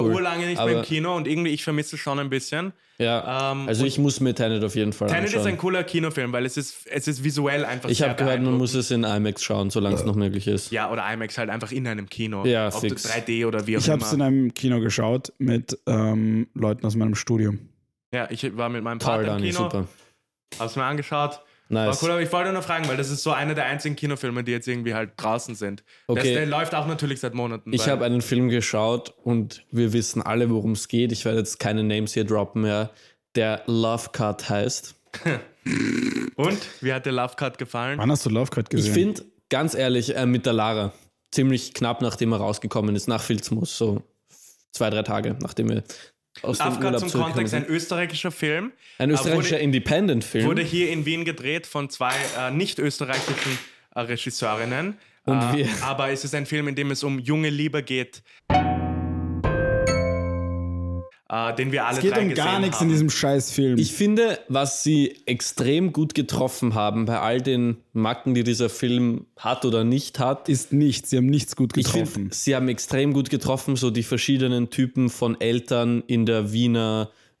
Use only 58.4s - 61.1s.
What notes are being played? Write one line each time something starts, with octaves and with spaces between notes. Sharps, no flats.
F2 B2 D#3 D4 F#5
D1 G#1 D#3 C5
G1 F2 E5 C#7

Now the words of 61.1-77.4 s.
äh, den wir alle Es geht um gar nichts haben. in diesem scheiß Film. Ich finde, was sie extrem gut getroffen haben, bei all den Macken, die dieser Film hat oder nicht hat, ist nichts. Sie haben nichts gut ich getroffen. finde, sie haben extrem gut getroffen, so die verschiedenen Typen von Eltern in der Wiener